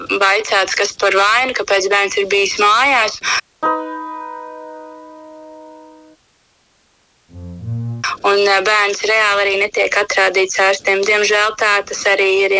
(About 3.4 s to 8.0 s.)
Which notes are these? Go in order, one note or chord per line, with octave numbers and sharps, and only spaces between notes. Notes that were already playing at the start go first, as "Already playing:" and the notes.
D#4 B4
F2
A#2